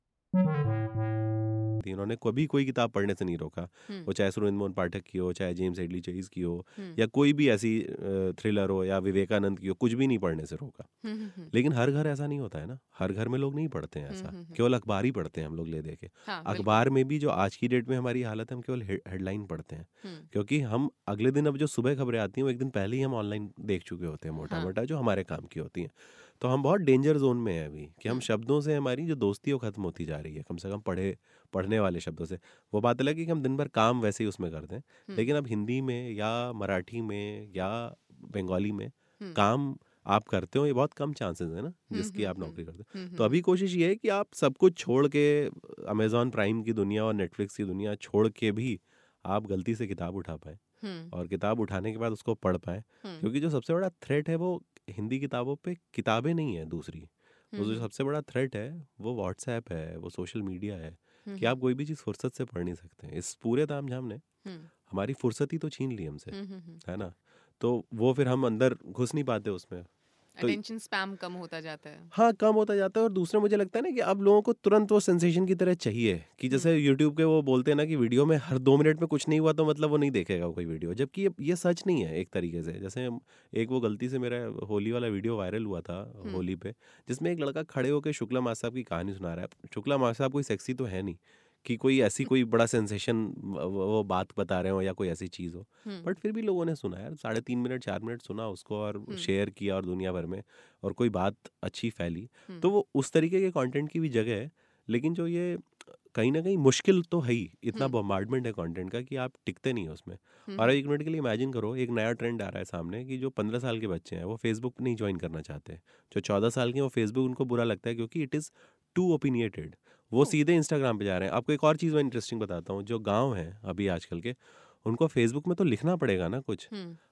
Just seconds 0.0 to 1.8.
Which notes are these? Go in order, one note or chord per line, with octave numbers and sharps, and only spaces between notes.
F#3
D#3
D3
A2
A2